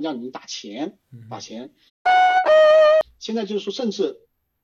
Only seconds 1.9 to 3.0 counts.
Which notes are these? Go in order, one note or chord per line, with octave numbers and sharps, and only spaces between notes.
F#5
D#5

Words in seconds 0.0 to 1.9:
让你打钱，嗯打钱。